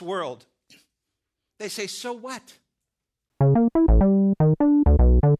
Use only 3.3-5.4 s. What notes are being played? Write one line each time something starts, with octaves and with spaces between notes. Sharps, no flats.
C#3
A#3
E4
A1
G3
D#3
D4
D2
B1
D3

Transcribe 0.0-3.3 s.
world, they say, So what?